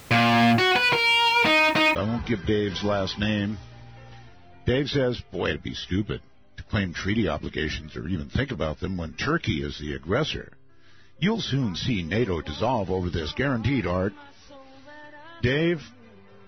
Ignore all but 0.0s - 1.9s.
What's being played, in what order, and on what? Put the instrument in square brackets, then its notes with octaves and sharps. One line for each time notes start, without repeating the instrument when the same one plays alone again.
[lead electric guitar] A#2
F#4
B4
A#4
D#4
D#4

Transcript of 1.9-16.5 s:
I won't give Dave's last name. Dave says, boy, it'd be stupid to claim treaty obligations or even think about them when Turkey is the aggressor. You'll soon see NATO dissolve over this, guaranteed, Art. Dave,